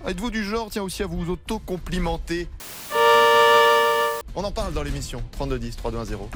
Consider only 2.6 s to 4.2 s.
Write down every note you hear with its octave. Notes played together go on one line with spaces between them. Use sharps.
A#4 D5